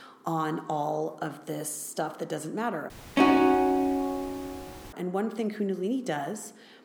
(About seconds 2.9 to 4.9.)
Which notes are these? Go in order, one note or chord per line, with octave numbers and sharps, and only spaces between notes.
C#4 D#4 F#4